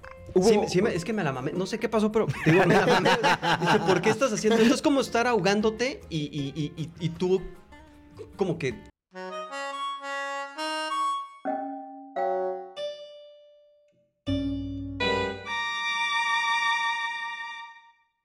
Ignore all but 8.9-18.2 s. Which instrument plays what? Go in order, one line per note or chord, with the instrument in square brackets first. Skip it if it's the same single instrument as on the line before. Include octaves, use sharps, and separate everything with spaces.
[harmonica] F#3
D#5
C#4
C#6
C#4
D#4
C#6
[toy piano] C#4 D#5 G5
[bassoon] F#3 [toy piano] F5 G5
[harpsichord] D5
[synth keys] A#1 G2 C#4 [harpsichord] D5
[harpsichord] F#2 G3 G#3 [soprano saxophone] B4
[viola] A#5 D6